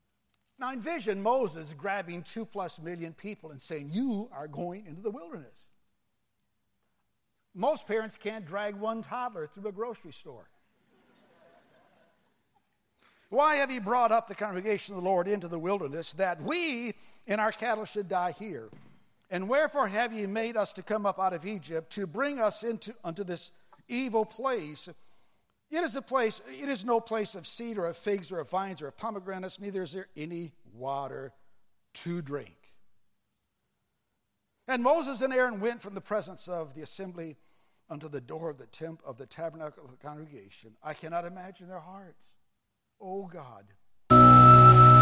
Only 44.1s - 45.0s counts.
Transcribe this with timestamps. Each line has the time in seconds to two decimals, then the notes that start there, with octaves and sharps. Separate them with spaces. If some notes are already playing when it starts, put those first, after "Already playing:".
Already playing: B1 E6
44.76 E6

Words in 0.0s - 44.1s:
Now envision Moses grabbing two plus million people and saying, You are going into the wilderness. Most parents can't drag one toddler through a grocery store. Why have ye brought up the congregation of the Lord into the wilderness, that we and our cattle should die here? And wherefore have ye made us to come up out of Egypt to bring us into unto this evil place? It is a place, it is no place of seed or of figs or of vines or of pomegranates, neither is there any water to drink. And Moses and Aaron went from the presence of the assembly unto the door of the temp of the tabernacle of the congregation. I cannot imagine their hearts. Oh God,